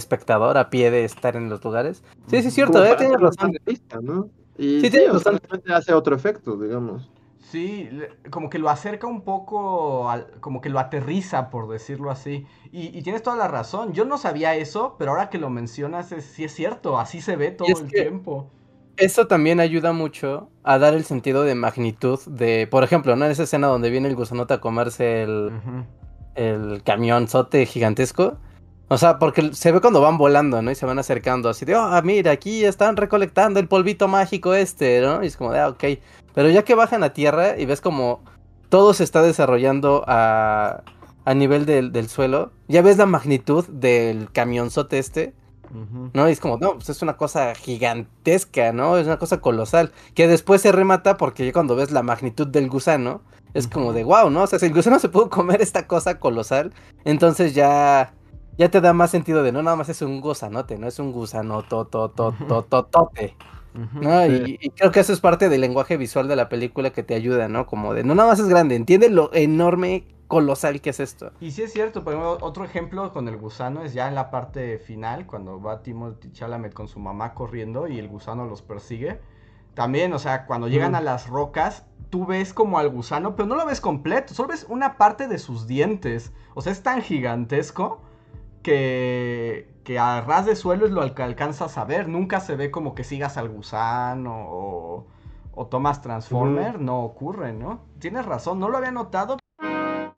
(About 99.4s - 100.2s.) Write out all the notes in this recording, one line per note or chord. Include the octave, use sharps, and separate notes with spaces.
F#2 C#3 G#3 B3 D#4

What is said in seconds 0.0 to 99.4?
espectador, a pie de estar en los lugares. Sí, sí, es cierto, ¿eh? Tienes razón. realista, ¿no? Y Sí, sí, realmente hace otro efecto, digamos. Sí, como que lo acerca un poco, al- como que lo aterriza, por decirlo así. Y, y tienes toda la razón. Yo no sabía eso, pero ahora que lo mencionas, es, sí es cierto, así se ve todo el tiempo. Eso también ayuda mucho a dar el sentido de magnitud de, por ejemplo, ¿no? En esa escena donde viene el gusanote a comerse el. El camionzote gigantesco. O sea, porque se ve cuando van volando, ¿no? Y se van acercando así de, ah, mira, aquí están recolectando el polvito mágico este, ¿no? Y es como de, ah, ok. Pero ya que bajan a tierra y ves como todo se está desarrollando a, a nivel del, del suelo, ya ves la magnitud del camionzote este, ¿no? Y es como, no, pues es una cosa gigantesca, ¿no? Es una cosa colosal. Que después se remata porque ya cuando ves la magnitud del gusano, es como de wow, ¿no? O sea, si el gusano se pudo comer esta cosa colosal, entonces ya. Ya te da más sentido de no nada más es un gusanote, no es un gusano to, to, to, to, to, tote. ¿no? Sí. Y, y creo que eso es parte del lenguaje visual de la película que te ayuda, ¿no? Como de no nada más es grande, entiende lo enorme, colosal que es esto. Y sí es cierto, por ejemplo, otro ejemplo con el gusano es ya en la parte final, cuando va Timothy Chalamet con su mamá corriendo y el gusano los persigue. También, o sea, cuando llegan Mm. a las rocas, tú ves como al gusano, pero no lo ves completo, solo ves una parte de sus dientes. O sea, es tan gigantesco que, que a ras de suelo es lo que alcanzas a ver. Nunca se ve como que sigas al gusano o, o tomas Transformer, no ocurre, ¿no? Tienes razón, no lo había notado,